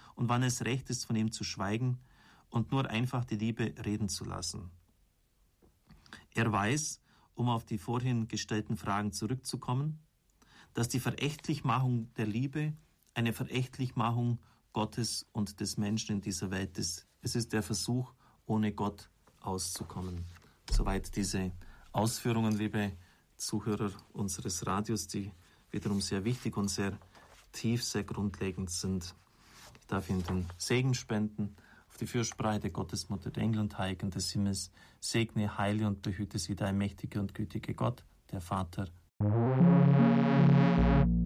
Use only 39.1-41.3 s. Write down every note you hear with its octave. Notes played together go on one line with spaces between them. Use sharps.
G#2
A#2
C3
C#3 F3
A#3
F3
A#1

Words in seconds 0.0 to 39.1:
und wann es recht ist, von ihm zu schweigen und nur einfach die Liebe reden zu lassen. Er weiß, um auf die vorhin gestellten Fragen zurückzukommen, dass die Verächtlichmachung der Liebe eine Verächtlichmachung Gottes und des Menschen in dieser Welt ist. Es ist der Versuch, ohne Gott auszukommen. Soweit diese Ausführungen, liebe Zuhörer unseres Radios, die wiederum sehr wichtig und sehr tief, sehr grundlegend sind. Ich darf Ihnen den Segen spenden auf die Fürsprache der Gottesmutter der Engel und Heiligen des Himmels. Segne, heile und behüte Sie der mächtige und gütige Gott, der Vater,